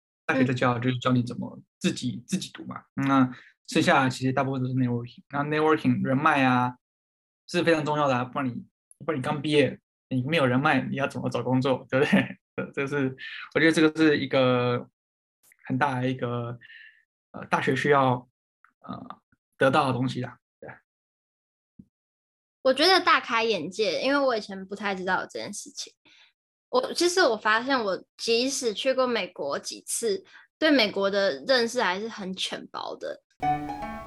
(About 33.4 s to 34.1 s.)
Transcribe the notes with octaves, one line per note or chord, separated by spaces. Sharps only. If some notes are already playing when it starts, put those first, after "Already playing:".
D3 F#5
G#5
A3